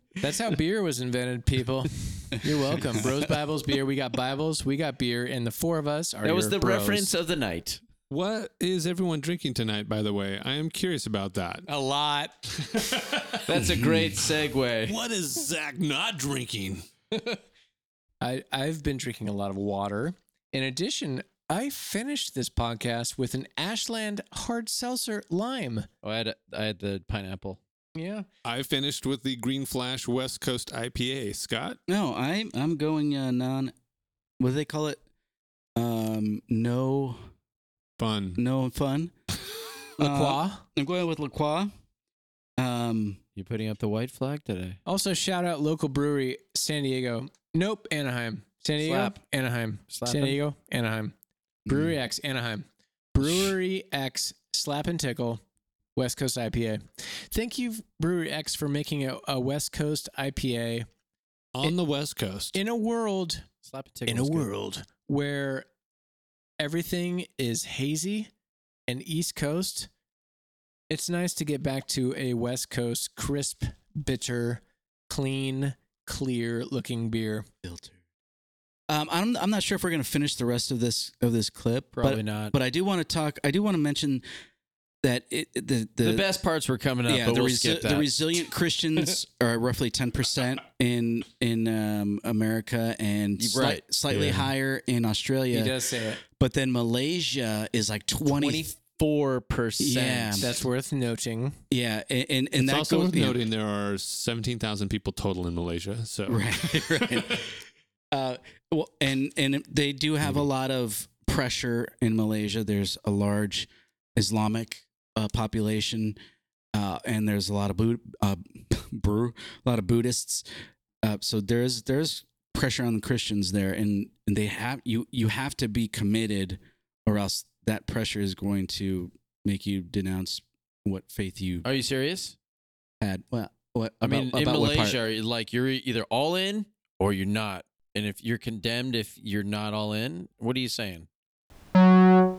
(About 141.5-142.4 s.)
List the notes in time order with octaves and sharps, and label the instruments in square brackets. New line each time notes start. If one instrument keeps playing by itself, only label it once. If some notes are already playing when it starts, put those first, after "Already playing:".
[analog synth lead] F#3